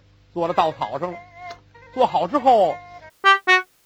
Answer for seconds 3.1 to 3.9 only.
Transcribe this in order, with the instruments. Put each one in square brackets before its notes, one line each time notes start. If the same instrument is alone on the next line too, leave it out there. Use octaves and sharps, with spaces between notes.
[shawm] G4
F#4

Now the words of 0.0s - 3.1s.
坐到稻草上了。坐好之后，